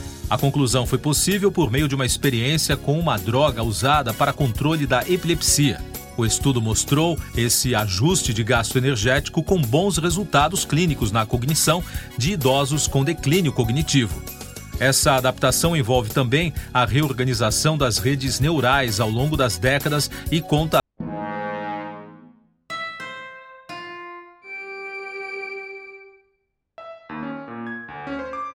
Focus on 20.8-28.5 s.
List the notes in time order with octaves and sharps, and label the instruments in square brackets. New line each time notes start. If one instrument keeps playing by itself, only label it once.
[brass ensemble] G#2 [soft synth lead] E3 [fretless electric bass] A3 B3
[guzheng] E5
C5
F4
[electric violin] G4 D7
[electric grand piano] E5
D#2
C#4
A#2
G#6
D2
C#4
C5
D6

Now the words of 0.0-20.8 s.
A conclusão foi possível por meio de uma experiência com uma droga usada para controle da epilepsia. O estudo mostrou esse ajuste de gasto energético com bons resultados clínicos na cognição de idosos com declínio cognitivo. Essa adaptação envolve também a reorganização das redes neurais ao longo das décadas e conta